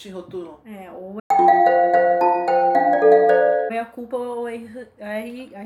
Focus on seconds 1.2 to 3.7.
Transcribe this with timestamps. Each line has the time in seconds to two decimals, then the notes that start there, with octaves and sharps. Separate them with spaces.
1.30 G5
1.39 F4
1.48 F5
1.66 C5 F5
1.94 C5 F5
2.21 F4 A5
2.48 C5 G5
2.75 D4 F5
2.93 D5
3.02 A4
3.12 F5
3.29 C5 D5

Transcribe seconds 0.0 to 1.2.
te rotulam. É, ou